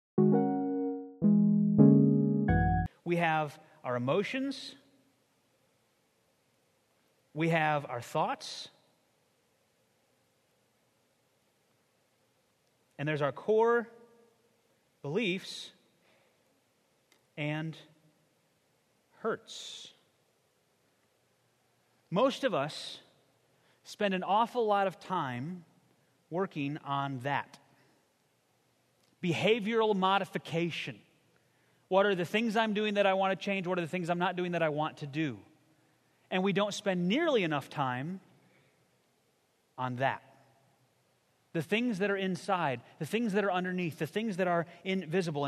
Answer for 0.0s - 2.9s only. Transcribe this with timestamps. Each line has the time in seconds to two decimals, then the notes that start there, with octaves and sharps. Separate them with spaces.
0.18 D#3 G#3 F#4
0.32 C#4 A#4 F#5
1.22 E3 G#3
1.78 D3 G#3 A#3 C#4 G#4
2.48 A1 F#2 E3 F#5 G#6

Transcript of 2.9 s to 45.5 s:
we have our emotions, we have our thoughts, and there's our core beliefs and hurts. Most of us spend an awful lot of time working on that. Behavioral modification. What are the things I'm doing that I want to change? What are the things I'm not doing that I want to do? And we don't spend nearly enough time on that. The things that are inside, the things that are underneath, the things that are invisible.